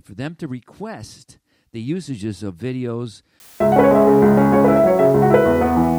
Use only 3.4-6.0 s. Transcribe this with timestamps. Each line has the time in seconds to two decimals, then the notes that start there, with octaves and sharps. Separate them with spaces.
3.60 C#2 E5
3.72 F#5
3.76 C#4 B4
3.84 C#5
3.91 G#3 E5
4.07 C#3
4.22 C#2
4.37 C#4
4.52 C#2 C#5
4.64 B4
4.68 E4
4.76 E5
4.84 F#3 C#5
4.99 C#3 E5
5.14 C#2
5.22 F#4
5.30 E4 B4
5.45 E2
5.61 B3
5.77 E3